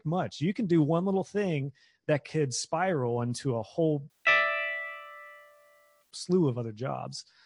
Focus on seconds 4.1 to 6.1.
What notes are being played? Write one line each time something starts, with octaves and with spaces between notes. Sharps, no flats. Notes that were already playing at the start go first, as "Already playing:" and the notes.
D5 E5